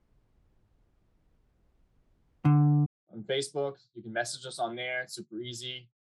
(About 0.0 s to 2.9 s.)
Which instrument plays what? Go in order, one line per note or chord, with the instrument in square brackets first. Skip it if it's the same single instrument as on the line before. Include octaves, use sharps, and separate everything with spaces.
[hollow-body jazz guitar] D3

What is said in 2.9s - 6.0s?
on Facebook. You can message us on there. It's super easy.